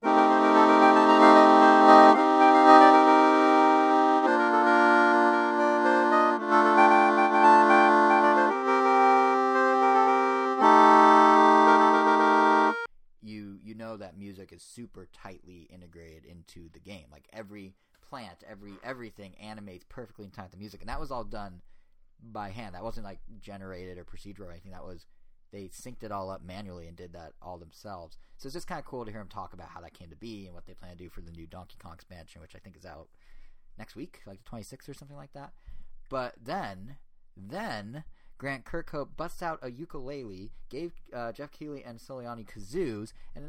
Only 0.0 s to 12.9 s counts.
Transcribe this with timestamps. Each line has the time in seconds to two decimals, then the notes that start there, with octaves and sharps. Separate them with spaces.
0.03 A3 C4 D#4 G4 A#4
0.16 A#4
0.29 C5
0.43 A#4
0.55 A4
0.68 A#4
0.81 G5
0.95 A5
1.08 A#5
1.21 F5
1.35 D#5
1.61 C5
1.88 D#5
2.14 C4 D#4 G4 F5
2.40 G5
2.54 F5
2.68 D#5
2.81 D5
2.93 A#4
3.07 A#4
4.26 A#3 D4 F4 C5
4.39 A#4
4.53 A4
4.66 A#4
5.32 A#4
5.58 D5
5.84 C5
6.11 D#5
6.38 A3 D4 F4
6.51 A4
6.64 A4
6.77 G5
6.90 G5
7.17 G5
7.34 G5
7.43 A5
7.69 G5
8.10 G5
8.23 D5
8.36 C5
8.49 C4 G4 A#4
8.67 A#4
8.84 A#4
9.55 C5
9.81 A#4
9.94 A4
10.07 A#4
10.61 A3 D#4 G4 A4
11.67 A#4
11.80 A4
11.93 A#4
12.06 A#4
12.19 A#4